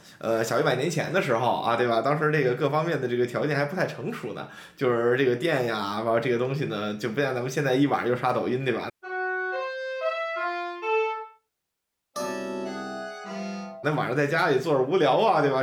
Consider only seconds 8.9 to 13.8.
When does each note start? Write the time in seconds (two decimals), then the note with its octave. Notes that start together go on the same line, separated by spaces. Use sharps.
9.04 F#4
9.53 C5
10.02 E5
10.36 F4
10.83 A4
12.16 C2 B3 C#4 F#4 D5 E5 A5
12.66 G#4 E5 F#5 G5
13.25 F3 G3 B3 F4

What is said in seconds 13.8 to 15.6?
那晚上在家里坐着无聊啊，对吧？